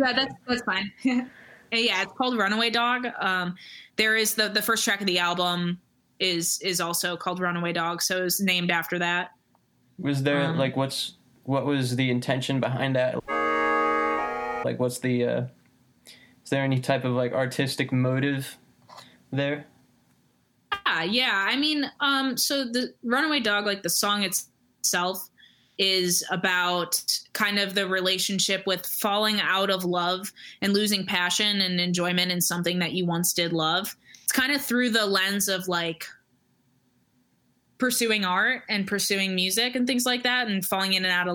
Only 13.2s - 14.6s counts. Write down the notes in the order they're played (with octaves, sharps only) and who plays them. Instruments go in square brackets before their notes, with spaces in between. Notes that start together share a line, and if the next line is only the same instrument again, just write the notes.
[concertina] A#3 D#4 G#4 C#5 [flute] G#5
[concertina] B3 F#4 A#4 D#5